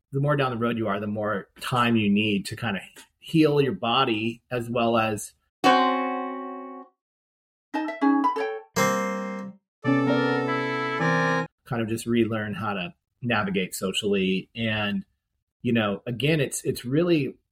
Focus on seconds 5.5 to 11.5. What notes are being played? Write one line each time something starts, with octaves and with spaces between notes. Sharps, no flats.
C4 C#4 F#4
D#4 D#5 A5
E5
C#4 D#4 G#4
B5
A4 C#5 G5
G3 A#3 C4
C3 B3 C#4 A4 D5
B3 A#4 D5
E4
E3 C4 A#4 D5 G#5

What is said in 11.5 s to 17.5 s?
kind of just relearn how to navigate socially. And, you know, again, it's, it's really